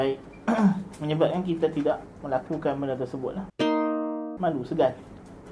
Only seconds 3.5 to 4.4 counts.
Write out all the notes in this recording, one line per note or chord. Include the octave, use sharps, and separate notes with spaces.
A#3 D#4 C6